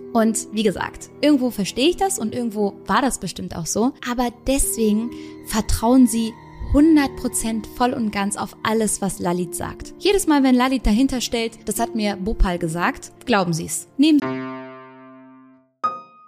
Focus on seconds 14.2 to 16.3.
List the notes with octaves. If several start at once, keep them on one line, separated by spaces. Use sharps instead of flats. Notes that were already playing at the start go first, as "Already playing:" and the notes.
C3
D#6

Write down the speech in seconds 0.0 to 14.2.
Und wie gesagt, irgendwo verstehe ich das und irgendwo war das bestimmt auch so, aber deswegen vertrauen sie 100% voll und ganz auf alles, was Lalit sagt. Jedes Mal, wenn Lalit dahinter stellt, das hat mir Bhopal gesagt, glauben Sie es, nehmen